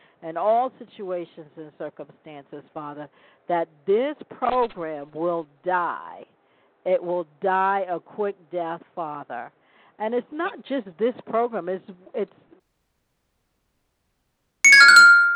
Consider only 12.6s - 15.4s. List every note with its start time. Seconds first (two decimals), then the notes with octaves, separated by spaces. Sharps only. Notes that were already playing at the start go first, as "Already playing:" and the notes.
14.65 C#7
14.72 G#6
14.80 F6
14.88 F#6
14.96 F6